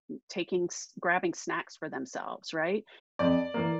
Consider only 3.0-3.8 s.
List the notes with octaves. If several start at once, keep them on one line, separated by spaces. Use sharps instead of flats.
F2 D5
E3 A#3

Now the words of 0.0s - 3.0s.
taking grabbing snacks for themselves right?